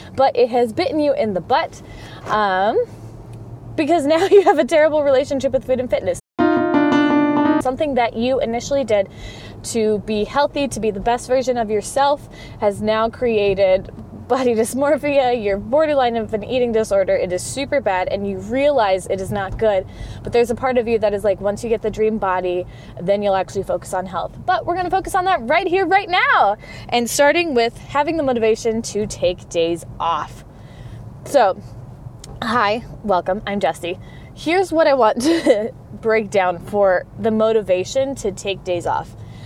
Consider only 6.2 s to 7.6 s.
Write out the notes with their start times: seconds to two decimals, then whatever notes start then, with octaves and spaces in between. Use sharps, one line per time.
6.39 D#4 F4
6.57 D#4
6.74 D4
6.92 D4
7.10 D4
7.37 D4
7.45 D#4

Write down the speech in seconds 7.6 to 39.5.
Something that you initially did to be healthy, to be the best version of yourself, has now created body dysmorphia, you're borderline of an eating disorder, it is super bad, and you realize it is not good. But there's a part of you that is like, once you get the dream body, then you'll actually focus on health. But we're gonna focus on that right here, right now. And starting with having the motivation to take days off. So, hi, welcome, I'm Jessie. Here's what I want to break down for the motivation to take days off